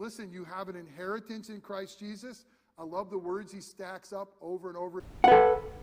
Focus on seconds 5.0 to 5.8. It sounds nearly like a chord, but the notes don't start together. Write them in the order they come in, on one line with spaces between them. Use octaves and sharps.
F#5 B4 A4